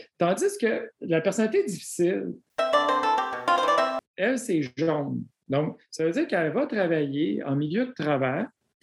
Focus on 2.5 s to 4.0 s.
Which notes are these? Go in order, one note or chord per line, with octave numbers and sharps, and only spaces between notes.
C4 E5
D3 D5
C4 C5
E3 A4
C4 G4
B2
C4 F4
C5
E3 D5
C4 E5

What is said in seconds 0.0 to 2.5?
Tandis que la personnalité difficile,